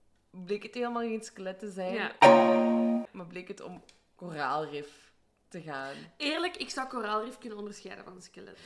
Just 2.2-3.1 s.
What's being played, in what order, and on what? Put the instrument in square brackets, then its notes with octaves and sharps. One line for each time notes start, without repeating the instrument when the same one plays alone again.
[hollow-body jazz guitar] A#3 F4 C#5 D#5 G5 A#5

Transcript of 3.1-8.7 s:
maar bleek het om koraalrif te gaan. Eerlijk, ik zou koraalrif kunnen onderscheiden van een skelet.